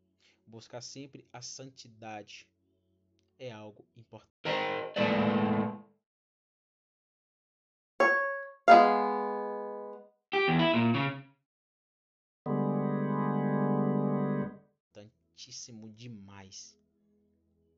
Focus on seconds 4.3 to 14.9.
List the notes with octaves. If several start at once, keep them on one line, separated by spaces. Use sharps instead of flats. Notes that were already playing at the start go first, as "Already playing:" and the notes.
A#4 C5 D#5 A#5
A2 G#3 A#3 A4 B4 D5
C#5
G#3 B3 F5
G4
E2
E4
A#2
C#3
D3 G3 G#3 B3